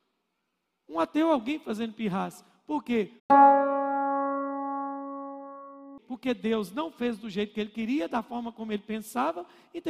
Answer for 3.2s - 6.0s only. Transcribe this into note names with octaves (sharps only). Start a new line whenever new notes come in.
C#4 D5